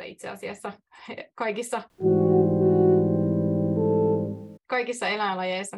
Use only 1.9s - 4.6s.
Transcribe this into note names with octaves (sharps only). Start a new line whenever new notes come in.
G#2 E3 G3 C4 F#4
F#4
A4